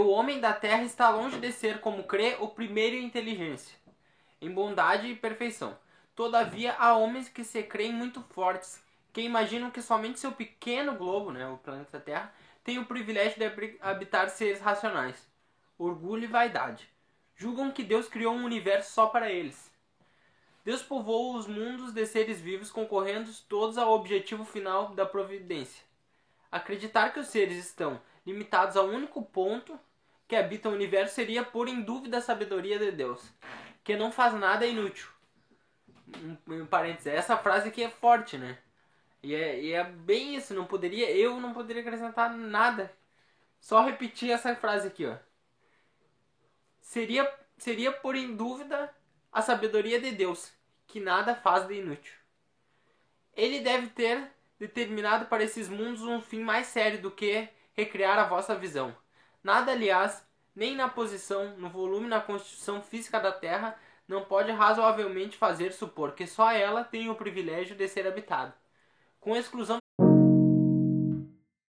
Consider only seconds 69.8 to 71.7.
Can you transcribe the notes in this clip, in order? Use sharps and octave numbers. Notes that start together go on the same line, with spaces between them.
C#3 F#3 A#3 D#4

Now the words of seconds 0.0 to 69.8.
o homem da terra está longe de ser, como crê, o primeiro em inteligência, em bondade e perfeição. Todavia, há homens que se creem muito fortes, que imaginam que somente seu pequeno globo, né, o planeta Terra, tem o privilégio de habitar seres racionais. Orgulho e vaidade. Julgam que Deus criou um universo só para eles. Deus povoou os mundos de seres vivos, concorrendo todos ao objetivo final da providência. Acreditar que os seres estão limitados a um único ponto que habita o universo seria pôr em dúvida a sabedoria de Deus, que não faz nada inútil. Um, um parênteses, essa frase aqui é forte, né? E é, e é bem isso, não poderia, eu não poderia acrescentar nada. Só repetir essa frase aqui, ó. Seria, seria pôr em dúvida a sabedoria de Deus, que nada faz de inútil. Ele deve ter determinado para esses mundos um fim mais sério do que recriar a vossa visão. Nada, aliás, nem na posição, no volume, na constituição física da Terra, não pode razoavelmente fazer supor que só ela tem o privilégio de ser habitada, com exclusão